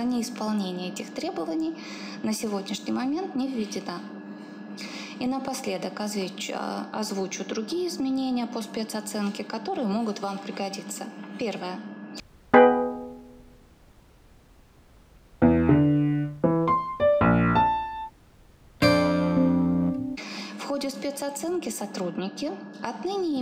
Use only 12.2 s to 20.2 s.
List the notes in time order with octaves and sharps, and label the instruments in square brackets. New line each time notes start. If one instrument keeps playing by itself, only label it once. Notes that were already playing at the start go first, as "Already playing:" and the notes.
[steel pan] B3 G#4 B4 D#5 G5 B5
[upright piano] E2
D3
E3
C6
D5
A#1
A5
[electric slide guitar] F2 [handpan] D4 [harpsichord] C5 D5
[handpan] C4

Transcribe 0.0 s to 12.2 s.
неисполнение этих требований на сегодняшний момент не введена. И напоследок озвучу, озвучу другие изменения по спецоценке, которые могут вам пригодиться. Первое.